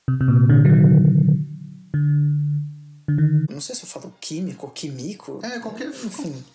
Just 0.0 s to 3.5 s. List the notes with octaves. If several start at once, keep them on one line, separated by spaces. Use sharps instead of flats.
C3
C3
A#2
D3
F#3
D#3
D3
D3
D#3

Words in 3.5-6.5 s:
Não sei se eu falo químico ou químico. É, qualquer Enfim.